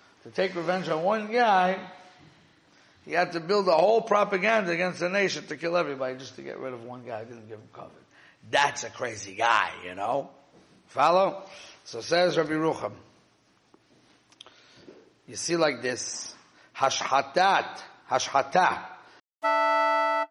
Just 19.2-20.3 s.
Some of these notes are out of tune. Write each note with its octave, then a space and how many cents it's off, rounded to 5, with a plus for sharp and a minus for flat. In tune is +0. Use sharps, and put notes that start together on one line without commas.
D4 +20 E5 +0